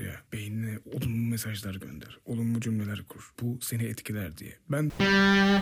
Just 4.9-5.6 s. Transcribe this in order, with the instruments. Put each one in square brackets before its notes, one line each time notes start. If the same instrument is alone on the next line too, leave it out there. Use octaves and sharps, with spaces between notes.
[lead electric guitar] G3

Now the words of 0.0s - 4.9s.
ya beynine olumlu mesajlar gönder. Olumlu cümleler kur. Bu seni etkiler diye. Ben